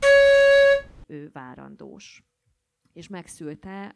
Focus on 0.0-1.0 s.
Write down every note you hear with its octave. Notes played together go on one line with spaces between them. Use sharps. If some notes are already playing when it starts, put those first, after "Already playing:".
C#5